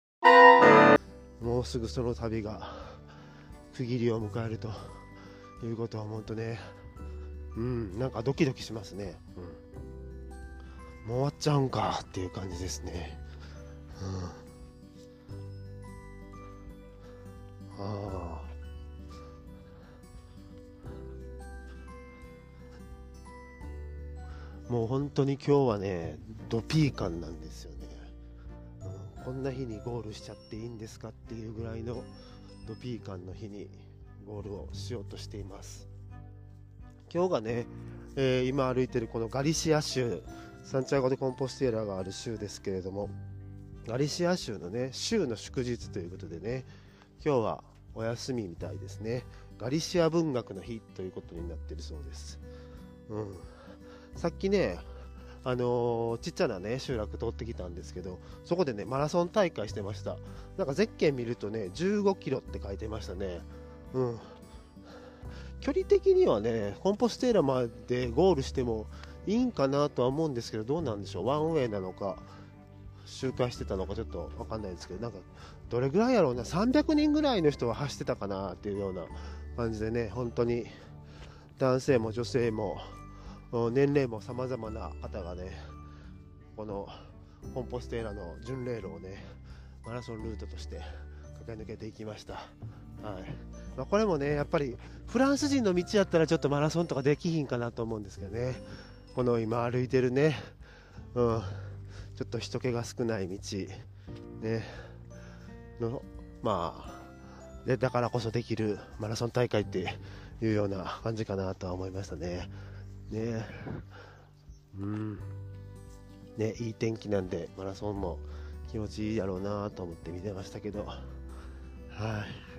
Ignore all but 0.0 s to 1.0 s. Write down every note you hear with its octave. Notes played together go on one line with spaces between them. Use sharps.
C4 F4 B4 A#5
A2 D3 F#3 B3 D4 E4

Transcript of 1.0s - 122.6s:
もうすぐその旅が区切りを迎えるということは思うとねうんなんかドキドキしますね、うん、もう終わっちゃうんかっていう感じですね。うん。ああもう本当に今日はねドピー感なんですよね、うん、こんな日にゴールしちゃっていいんですかっていうぐらいのドピー感の日にゴールをしようとしています。今日がね、えー、今歩いてるこのガリシア州サンチャゴでコンポステーラがある州ですけれどもガリシア州のね州の祝日ということでね今日はお休みみたいですね。ガリシア文学の日ということになってるそうです。うん。さっきねあのー、ちっちゃなね集落通ってきたんですけどそこでねマラソン大会してました。なんかゼッケン見るとね15キロって書いてましたね。うん。距離的にはねコンポステーラまでゴールしてもいいんかなとは思うんですけどどうなんでしょう？ワンウェイなのか周回してたのかちょっと分かんないですけどなんか どれぐらいやろうな？300人ぐらいの人は走ってたかなっていうような 感じでね本当に男性も女性も年齢も様々な方がねこのコンポステーラの巡礼路をねマラソンルートとして駆け抜けていきました。はい。まあ、これもねやっぱりフランス人の道やったらちょっとマラソンとかできひんかなと思うんですけどね。この今歩いてるね、うん、ちょっと人気が少ない道、ね、の、まあ、で、だからこそできるマラソン大会っていうような感じかなとは思いましたね。ね、うん。ね、いい天気なんで、マラソンも気持ちいいだろうなと思って見てましたけど、は